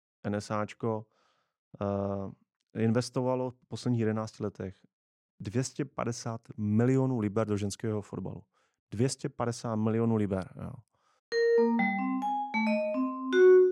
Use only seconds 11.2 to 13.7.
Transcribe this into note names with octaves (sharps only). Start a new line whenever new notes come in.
A#4
A#3
G3
C4
G#5
A3
D#5
C4
F#4